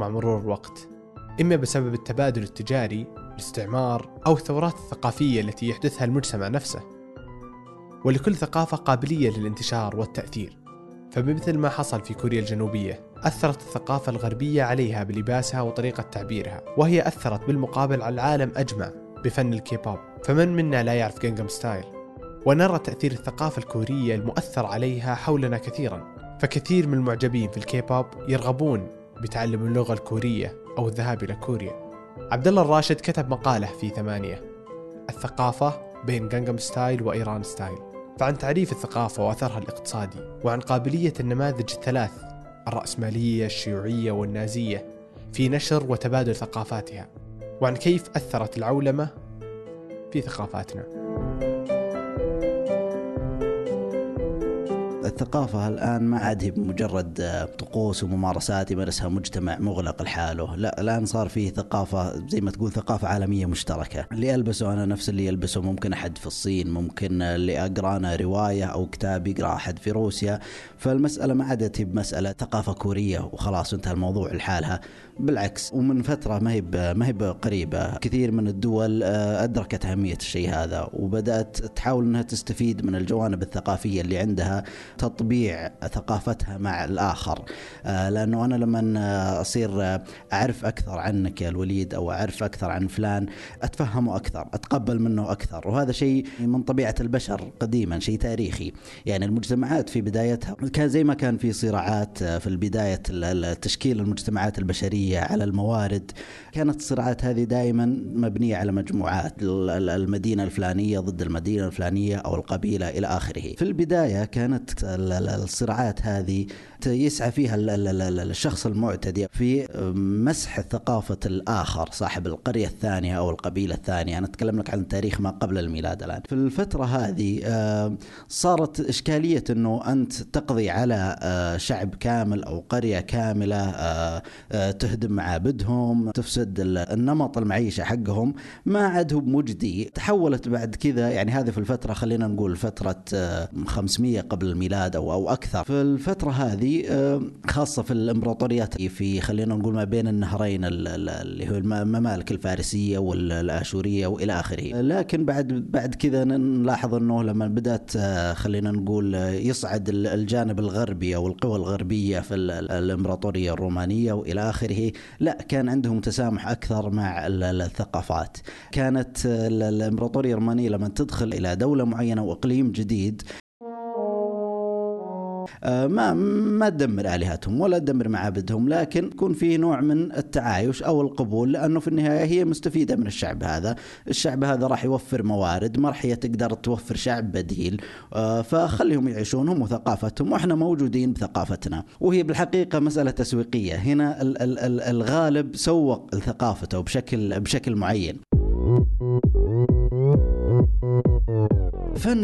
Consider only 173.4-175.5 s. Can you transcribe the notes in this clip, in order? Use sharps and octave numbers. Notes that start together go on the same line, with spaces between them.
A#3
G#3
G#3
F#3